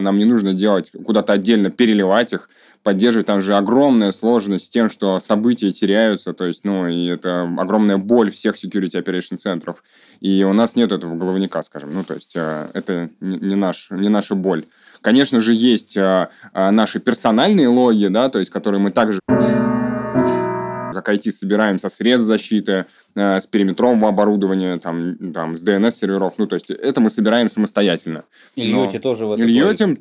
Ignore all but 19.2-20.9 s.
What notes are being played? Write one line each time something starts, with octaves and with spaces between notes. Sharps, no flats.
C#2 B2 A3 D4
B2 F#3 B3 E4